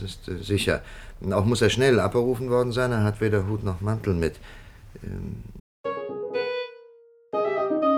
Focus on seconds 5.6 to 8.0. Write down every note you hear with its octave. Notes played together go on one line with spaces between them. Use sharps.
A#4 C#5
G#4
G#4
B4
G#4
A#4 B4
G#4 D#5
G4 E5
G4 D#5
D#4
C#4 D#5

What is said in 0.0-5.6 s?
ist äh, sicher. Auch muss er schnell abberufen worden sein, er hat weder Hut noch Mantel mit. Ähm,